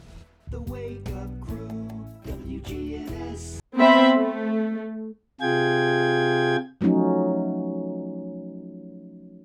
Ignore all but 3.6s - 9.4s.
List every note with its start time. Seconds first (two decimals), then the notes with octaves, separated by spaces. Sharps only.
3.76 B3 C4 E5 B5
4.16 A3
5.41 C3 F4 G#4 G5 G#6
6.81 F3 F#3 A3 C#4 D#4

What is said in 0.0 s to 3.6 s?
The Wake Up Crew, WGNS.